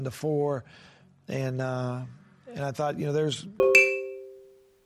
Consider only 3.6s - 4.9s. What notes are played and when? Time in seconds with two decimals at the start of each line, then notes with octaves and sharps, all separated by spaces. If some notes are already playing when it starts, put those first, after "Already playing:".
Already playing: G4 C5
3.75 D7 E7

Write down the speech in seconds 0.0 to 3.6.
to four, and. Uh, and I thought, you know, there's